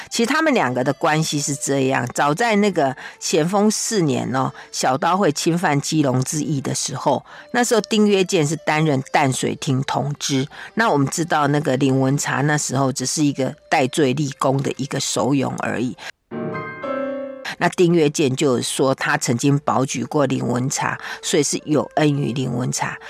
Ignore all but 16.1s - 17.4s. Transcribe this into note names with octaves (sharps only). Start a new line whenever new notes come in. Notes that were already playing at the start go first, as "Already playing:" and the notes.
A#2 D3 D#3 F#3
C6 D#6 G6 C7
C4 D4 C#5 E6 G6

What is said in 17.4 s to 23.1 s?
那丁曰健就说他曾经保举过林文茶，所以是有恩于林文茶。